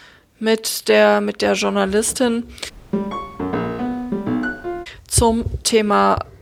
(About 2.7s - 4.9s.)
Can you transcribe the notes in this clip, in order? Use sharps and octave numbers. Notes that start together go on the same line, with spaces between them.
G3
C#6
F#2
A#1
B3
G3
B1
F#6
F4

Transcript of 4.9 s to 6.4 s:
zum Thema